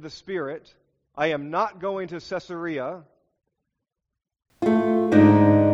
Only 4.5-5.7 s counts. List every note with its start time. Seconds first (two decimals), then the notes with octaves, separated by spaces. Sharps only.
4.62 A3 F4
5.12 G#2 D3 D4 D#4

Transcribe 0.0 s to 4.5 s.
the Spirit, I am not going to Caesarea,